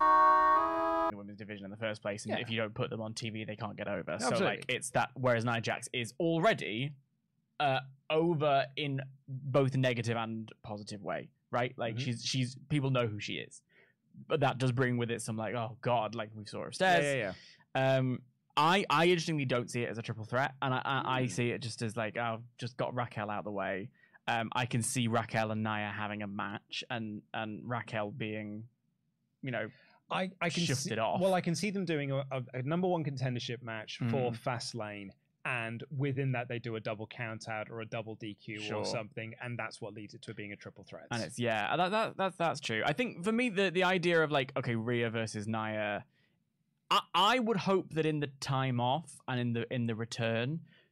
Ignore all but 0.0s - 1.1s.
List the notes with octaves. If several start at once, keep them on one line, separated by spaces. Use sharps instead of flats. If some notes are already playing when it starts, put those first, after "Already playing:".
Already playing: D#4 F#4
E4 G#4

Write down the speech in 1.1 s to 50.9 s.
the women's division in the first place. And Yeah. if you don't put them on TV, they can't get over. So like it's that. Whereas Nia Jax is already uh, over in both negative and positive way, right? Like Mhm. she's she's people know who she is, but that does bring with it some like oh god, like we saw her yeah, yeah, yeah. Um, I I interestingly don't see it as a triple threat, and I I, I Mm. see it just as like I've just got Raquel out of the way. Um, I can see Raquel and Nia having a match, and and Raquel being, you know, I, I can shifted see, off. Well, I can see them doing a, a, a number one contendership match for Mm. Fastlane, and within that they do a double count out or a double DQ Sure. or something, and that's what leads it to being a triple threat. and it's yeah, that, that that's that's true. I think for me the the idea of like okay, Rhea versus Nia, I I would hope that in the time off and in the in the return.